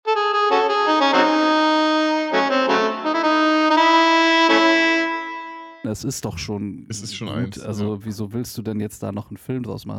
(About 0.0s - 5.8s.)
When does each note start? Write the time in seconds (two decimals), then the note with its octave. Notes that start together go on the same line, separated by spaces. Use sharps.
0.07 A4
0.16 G#4
0.33 G#4
0.51 C#4 F#4 A4
0.69 G#4
0.88 D#4
1.01 C#4
1.14 F#3 C4 D#4
2.33 F#3 A3 C#4
2.50 C4
2.68 C#3 F#3 A3
3.05 D#4
3.14 E4
3.23 D#4
3.70 D#4
3.77 E4
4.49 A3 C#4 E4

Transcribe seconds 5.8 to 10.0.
Es ist doch schon. Es ist schon gut. eins. Also, ja. wieso willst du denn jetzt da noch einen Film draus machen?